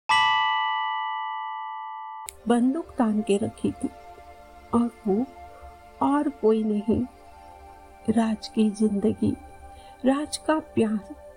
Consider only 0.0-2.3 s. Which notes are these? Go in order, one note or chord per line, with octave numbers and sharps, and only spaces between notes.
A5 B5 D6 B6 F#7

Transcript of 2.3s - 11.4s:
बंदूक तान के रखी थी और वो और कोई नहीं। राज की ज़िंदगी, राज का प्यार